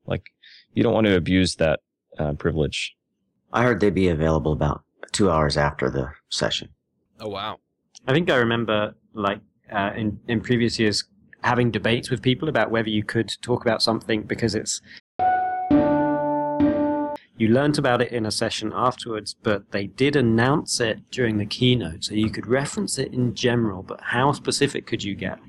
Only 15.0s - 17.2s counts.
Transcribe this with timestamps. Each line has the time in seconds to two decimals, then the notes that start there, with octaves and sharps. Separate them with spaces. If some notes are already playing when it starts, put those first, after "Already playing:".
15.19 F#5
15.71 D4
16.60 D4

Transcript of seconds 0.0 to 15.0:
Like you don't want to abuse that uh, privilege. I heard they'd be available about two hours after the session. Oh wow. I think I remember, like uh, in in previous years, having debates with people about whether you could talk about something because it's